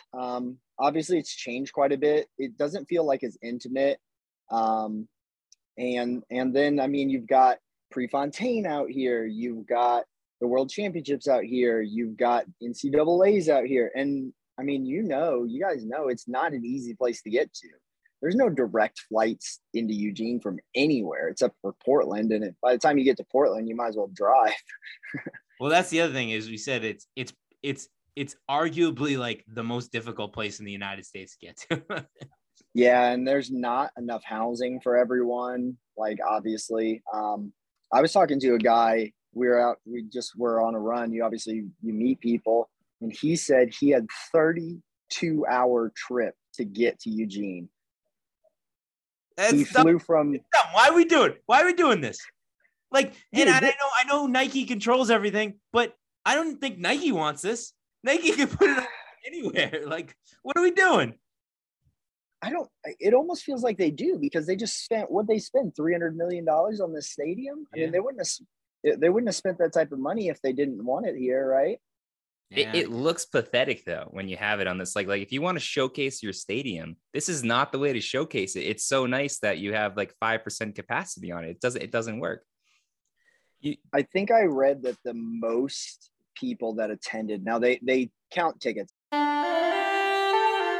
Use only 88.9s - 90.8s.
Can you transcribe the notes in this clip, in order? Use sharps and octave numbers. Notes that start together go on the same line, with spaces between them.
D4
F4
E4
F4
G4
A4
G4
F4